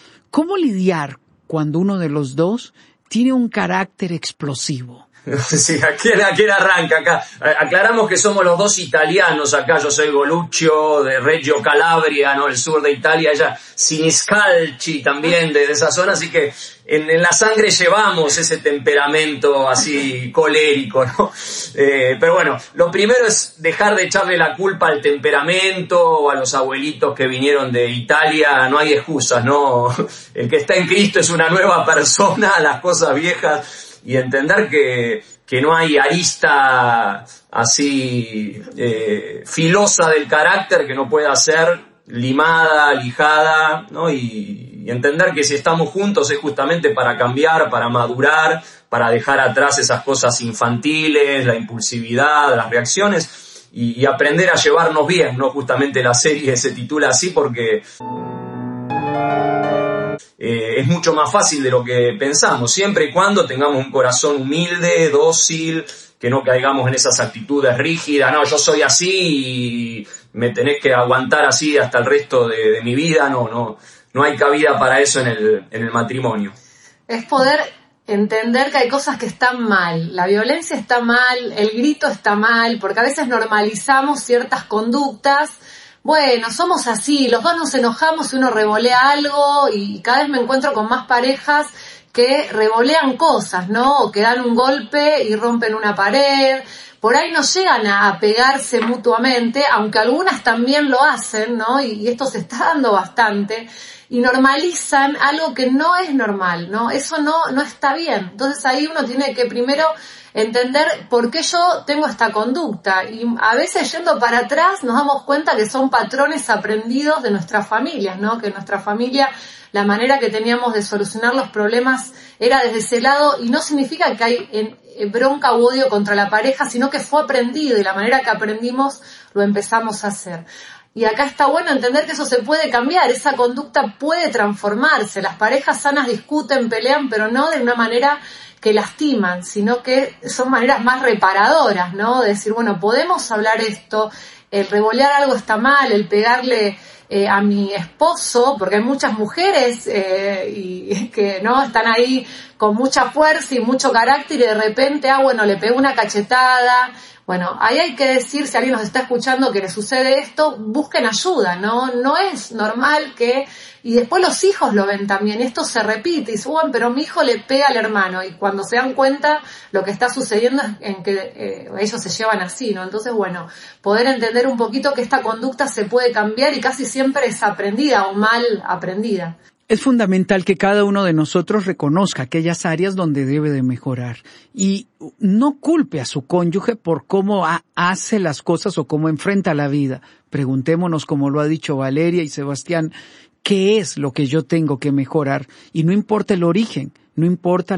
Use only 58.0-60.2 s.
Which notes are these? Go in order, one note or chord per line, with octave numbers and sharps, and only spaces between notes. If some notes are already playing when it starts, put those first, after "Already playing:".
Already playing: B2 A3 A5
F#3
B2
D3 G#5
D5
F5
G#3 F#5
F5
G#3 D5
D3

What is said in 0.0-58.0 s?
¿Cómo lidiar cuando uno de los dos tiene un carácter explosivo? Sí, ¿a quién, arranca acá? Aclaramos que somos los dos italianos acá, yo soy Goluccio de Reggio Calabria, ¿no? El sur de Italia, ella Siniscalchi también de, esa zona, así que en, la sangre llevamos ese temperamento así colérico, ¿no? Eh, pero bueno, lo primero es dejar de echarle la culpa al temperamento o a los abuelitos que vinieron de Italia, no hay excusas, ¿no? El que está en Cristo es una nueva persona, las cosas viejas y entender que, que no hay arista así eh, filosa del carácter que no pueda ser limada, lijada, ¿no? Y, entender que si estamos juntos es justamente para cambiar, para madurar, para dejar atrás esas cosas infantiles, la impulsividad, las reacciones y, aprender a llevarnos bien, ¿no? Justamente la serie se titula así porque